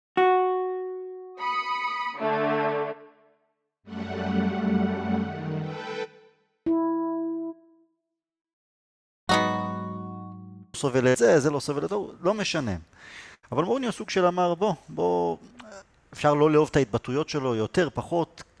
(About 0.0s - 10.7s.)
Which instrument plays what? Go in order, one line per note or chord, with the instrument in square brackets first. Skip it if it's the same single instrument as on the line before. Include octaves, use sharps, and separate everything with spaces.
[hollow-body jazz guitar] F#4
[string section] B5 D#6 C#7
D3 A3
[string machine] F#2 G3 A3 F#5
D#3
A4 B4 G5
[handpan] E4
[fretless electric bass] G#2 F#3 G#3 [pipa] B3 D#4 F#4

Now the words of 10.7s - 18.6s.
סובל את זה, זה לא סובל את זה, לא משנה. אבל מוריניו סוג של אמר, בוא, בוא, אפשר לא לאהוב את ההתבטאויות שלו יותר, פחות,